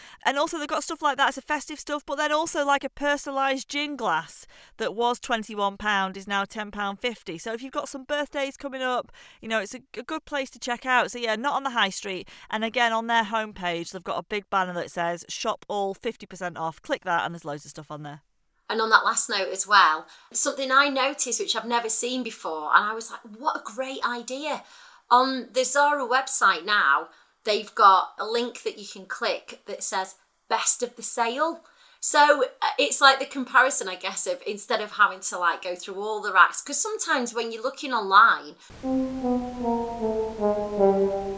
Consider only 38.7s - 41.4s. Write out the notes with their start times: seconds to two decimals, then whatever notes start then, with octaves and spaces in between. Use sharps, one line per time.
38.83 C4
39.23 B3
39.61 A#3
40.01 A3
40.40 G#3
40.79 G3